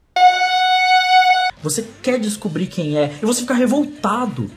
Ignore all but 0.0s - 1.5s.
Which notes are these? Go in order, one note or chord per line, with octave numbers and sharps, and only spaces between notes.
F#5
F#5